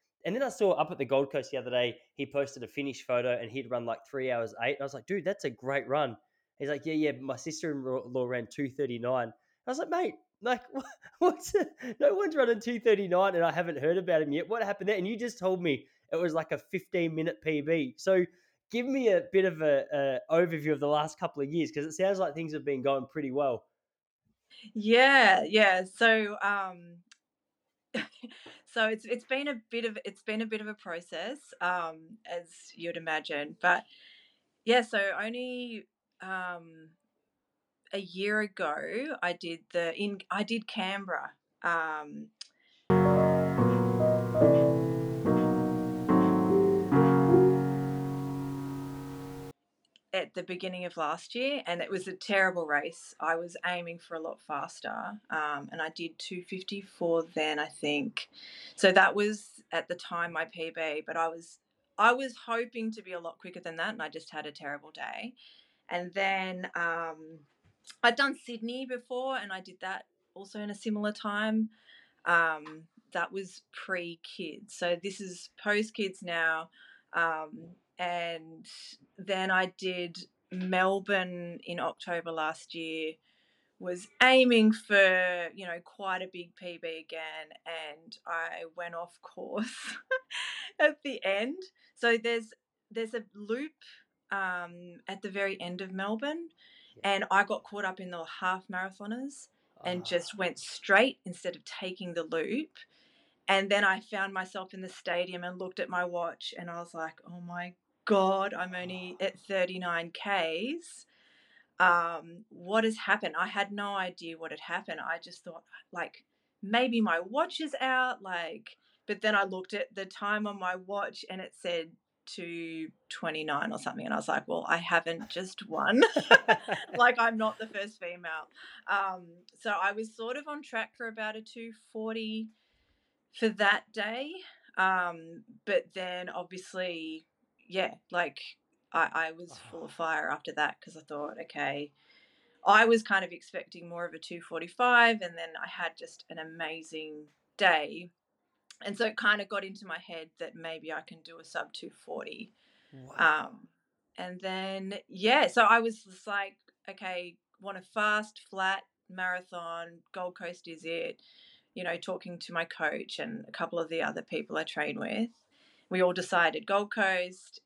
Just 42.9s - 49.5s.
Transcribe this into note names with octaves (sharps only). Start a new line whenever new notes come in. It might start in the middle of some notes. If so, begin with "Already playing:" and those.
Already playing: F#2 C#3 F#3 A#3
D5
D#5
A#2 F#3 B3
D#5
D#5
C3 E3 A3 D5
B2 F#3 A#3 D#4
G#2 D#3 F#3 A3 C4
G4
C#3 F#3 A#3
F4
F#4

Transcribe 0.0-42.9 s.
And then I saw up at the Gold Coast the other day, he posted a finish photo and he'd run like three hours eight. And I was like, dude, that's a great run. He's like, yeah, yeah, my sister in law ran 239. I was like, mate, like, what's no one's running 239 and I haven't heard about him yet. What happened there? And you just told me it was like a 15 minute PB. So give me a bit of a overview of the last couple of years because it sounds like things have been going pretty well. Yeah, yeah. So um so it's it's been a bit of it's been a bit of a process, um, as you'd imagine. But yeah, so only um a year ago I did the in I did Canberra um